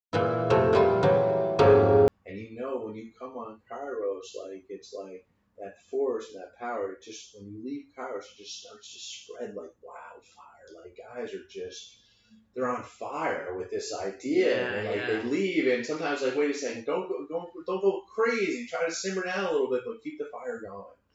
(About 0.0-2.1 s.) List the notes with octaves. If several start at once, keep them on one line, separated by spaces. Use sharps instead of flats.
A#2 E3 E4
F2 C3 A3
A#2 E3 G3 F4 C6
E3 F#3 G4
F2 G#2 F#3 A#3 G4 G#5